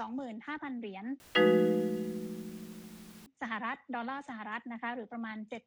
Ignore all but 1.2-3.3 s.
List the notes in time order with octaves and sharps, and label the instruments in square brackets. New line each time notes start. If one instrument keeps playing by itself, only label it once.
[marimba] F3 G#3 A3 D#4 F#4 B4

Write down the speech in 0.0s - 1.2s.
25,000 เหรียญ